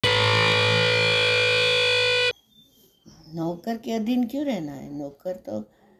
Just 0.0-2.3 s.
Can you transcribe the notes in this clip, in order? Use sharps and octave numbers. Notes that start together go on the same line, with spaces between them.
A4 B4